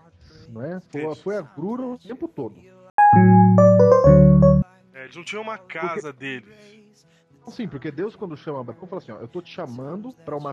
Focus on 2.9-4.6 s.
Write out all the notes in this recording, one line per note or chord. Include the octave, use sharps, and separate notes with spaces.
G#5
A2 F#3
D5
B4
C5
D2 D3 F#3 C#5
C#5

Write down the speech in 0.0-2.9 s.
Não é? Foi, Isso. foi a grura o tempo todo.